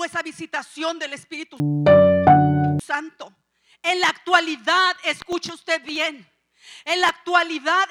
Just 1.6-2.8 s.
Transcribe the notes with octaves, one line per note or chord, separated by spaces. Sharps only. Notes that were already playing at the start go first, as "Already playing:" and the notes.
Already playing: D3
F#2 D5
D3 F#5